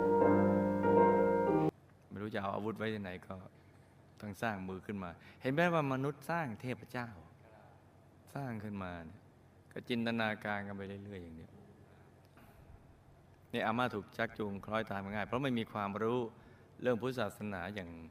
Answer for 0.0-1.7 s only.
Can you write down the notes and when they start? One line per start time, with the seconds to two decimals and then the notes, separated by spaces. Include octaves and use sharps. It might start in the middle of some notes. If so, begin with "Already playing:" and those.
Already playing: G2 F3 A#4
0.21 G2 F3 C5
0.83 G2 F3 A#4
0.97 C5
1.09 A#4
1.47 D#3 G4